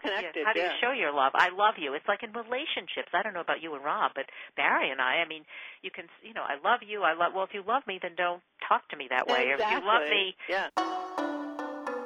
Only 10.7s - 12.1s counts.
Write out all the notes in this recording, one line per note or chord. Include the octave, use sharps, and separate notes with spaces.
E4 F#4
D4 E4
C4 D4
B3 C#4